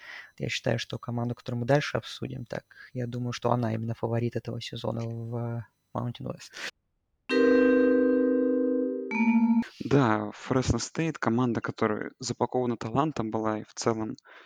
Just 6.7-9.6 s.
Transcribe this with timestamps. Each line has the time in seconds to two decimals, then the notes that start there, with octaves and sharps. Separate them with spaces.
7.29 C4 D#4 G4 A#4 B4
9.11 A3 A#3